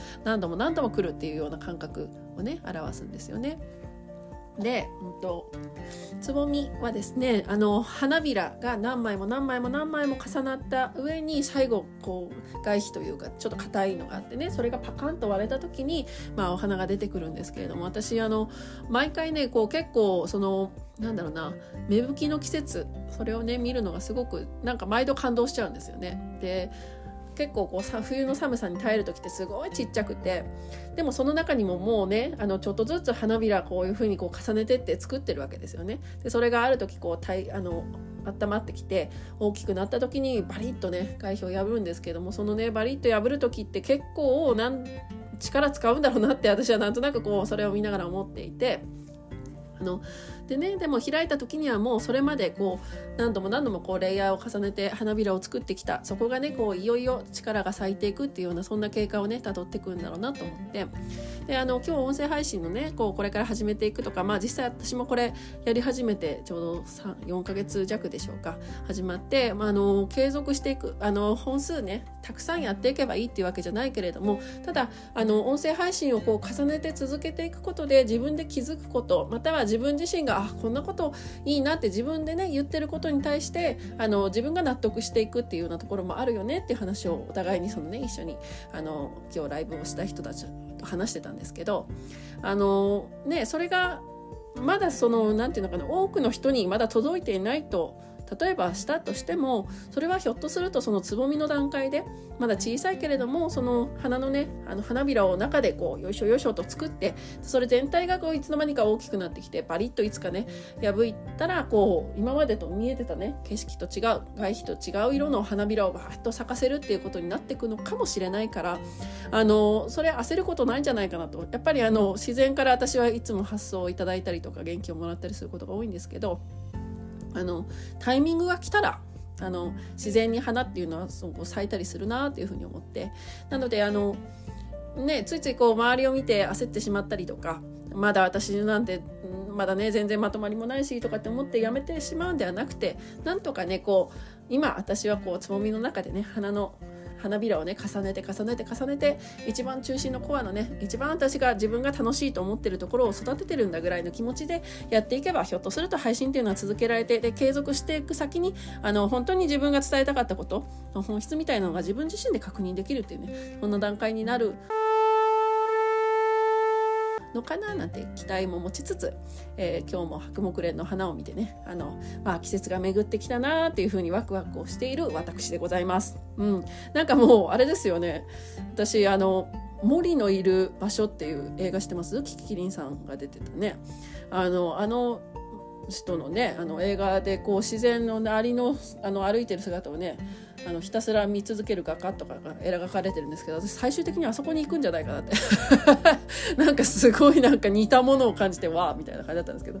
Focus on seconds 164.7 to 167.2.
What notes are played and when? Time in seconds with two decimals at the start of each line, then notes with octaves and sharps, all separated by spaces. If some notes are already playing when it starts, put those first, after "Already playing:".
Already playing: A4
165.67 A4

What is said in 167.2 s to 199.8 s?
のかななんて期待も持ちつつ、えー、今日も白木蓮の花を見てねあの、まあ、季節が巡ってきたなっていうふうにワクワクをしている私でございます。うん、なんかもうあれですよね私あの森のいる場所っていう映画してます？キキリンさんが出てたね。あのあの人のねあの映画でこう自然の周りのあの歩いてる姿をねあのひたすら見続ける画家とかが描かれてるんですけど私最終的にあそこに行くんじゃないかなって。なんかすごいなんか似たものを感じてわーみたいな感じだったんですけど。